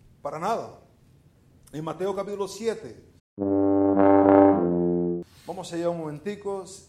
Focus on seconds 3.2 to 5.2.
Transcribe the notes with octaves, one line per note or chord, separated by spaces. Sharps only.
G2
G2
G2
F2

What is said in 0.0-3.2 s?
Para nada. En Mateo capítulo 7,